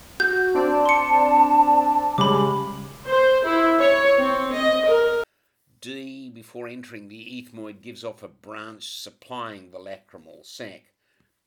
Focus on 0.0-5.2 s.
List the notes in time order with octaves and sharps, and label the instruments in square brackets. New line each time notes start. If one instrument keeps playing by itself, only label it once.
[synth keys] F#4 [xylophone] G6
[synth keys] C4 D4 D5 [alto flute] A5
[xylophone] C6 C#7
[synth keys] C#3 G3 G#3 [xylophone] B5 D6
[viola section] C5
E4
C#5
C4
D#5
A#4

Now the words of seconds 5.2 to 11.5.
D, before entering the ethmoid, gives off a branch supplying the lacrimal sac.